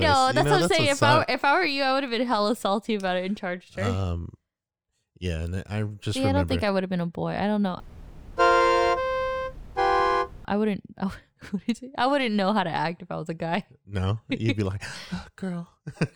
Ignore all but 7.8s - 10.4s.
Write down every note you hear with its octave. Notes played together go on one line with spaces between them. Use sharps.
F4 A#4 C5 F5 F6
C5
F4 G4 B4 G5 G#5 C6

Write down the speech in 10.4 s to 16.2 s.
I wouldn't. I wouldn't, I wouldn't know how to act if I was a guy. no, you'd be like, "Ah, "Girl."